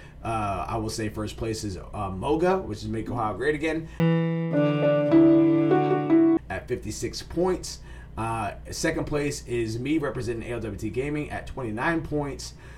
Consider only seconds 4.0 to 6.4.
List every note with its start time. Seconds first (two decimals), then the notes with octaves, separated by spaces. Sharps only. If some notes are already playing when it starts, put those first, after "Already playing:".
Already playing: E3
4.53 D3 D4
4.83 D4
5.11 D3 E4
5.71 F#4
5.91 F#4
6.10 E4